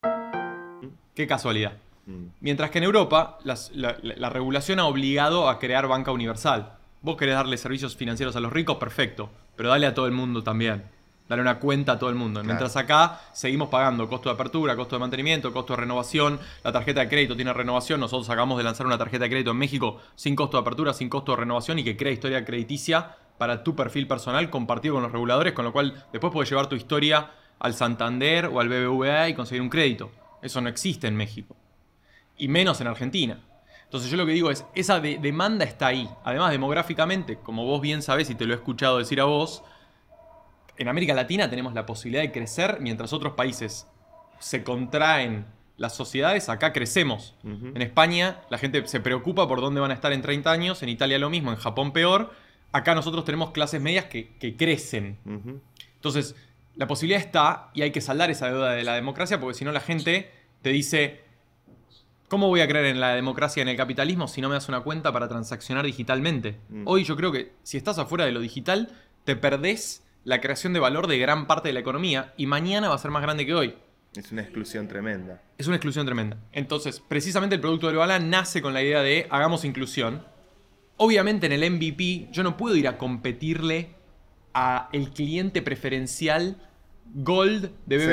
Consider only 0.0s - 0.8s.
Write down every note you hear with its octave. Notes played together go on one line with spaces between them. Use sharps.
A#3 E5
F3 G5